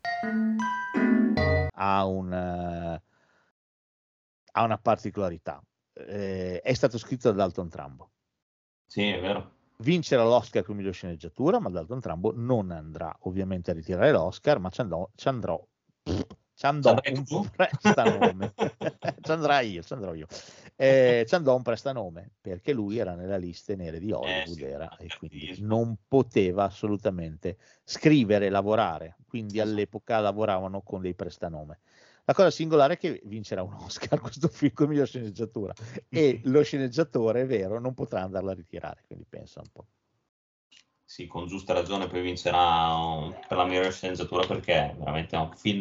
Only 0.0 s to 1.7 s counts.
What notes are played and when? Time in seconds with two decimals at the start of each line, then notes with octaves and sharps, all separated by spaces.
0.05 F5 A#6
0.23 A3
0.59 B5 G6
0.94 G#3 A3 B3 C4 D4 F#4
1.37 F2 C#3 A#4 D#5 F#5 B6